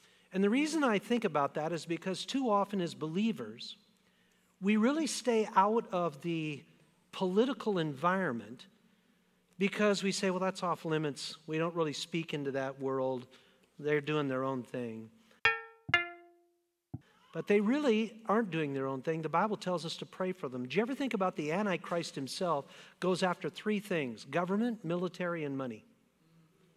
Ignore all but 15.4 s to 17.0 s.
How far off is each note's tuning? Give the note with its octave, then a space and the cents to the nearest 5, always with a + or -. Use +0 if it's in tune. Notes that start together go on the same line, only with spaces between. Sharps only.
A4 +45 G#5 -25
F4 -15 F5 +0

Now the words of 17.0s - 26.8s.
But they really aren't doing their own thing. The Bible tells us to pray for them. Do you ever think about the Antichrist himself goes after three things government, military, and money?